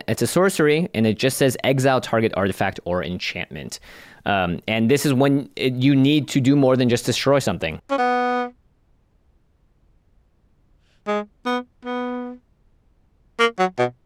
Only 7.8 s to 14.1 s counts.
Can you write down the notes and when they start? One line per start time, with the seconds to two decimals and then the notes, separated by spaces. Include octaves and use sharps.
7.91 C#4
7.98 B3
11.07 G#3
11.46 B3
11.85 B3
13.40 A#3
13.59 F#3
13.78 B2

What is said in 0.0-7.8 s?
It's a sorcery, and it just says exile target artifact or enchantment. Um, and this is when it, you need to do more than just destroy something.